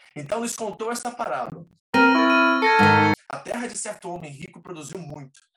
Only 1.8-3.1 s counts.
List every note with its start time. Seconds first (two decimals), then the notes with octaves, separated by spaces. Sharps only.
1.94 C4 A#4 F6 A#6 D#7
2.15 E4 C#6 A6
2.30 D#7
2.62 A4 G#6 A#6 C#7
2.79 G#2 D#3